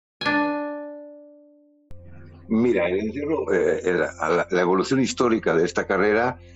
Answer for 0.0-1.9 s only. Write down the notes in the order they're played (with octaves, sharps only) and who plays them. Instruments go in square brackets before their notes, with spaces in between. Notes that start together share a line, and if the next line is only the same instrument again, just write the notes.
[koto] D4 G#5